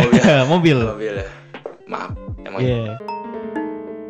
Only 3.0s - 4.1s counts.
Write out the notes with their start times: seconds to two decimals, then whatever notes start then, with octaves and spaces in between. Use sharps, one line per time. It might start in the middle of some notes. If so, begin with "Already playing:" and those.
Already playing: G#3 A3
3.08 A#5
3.24 A#3
3.34 A3
3.43 G#3 A#3
3.56 A3 D#4
3.87 A3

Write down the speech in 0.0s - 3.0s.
Oh, mobil. mobil. mobil ya maaf emang Iya.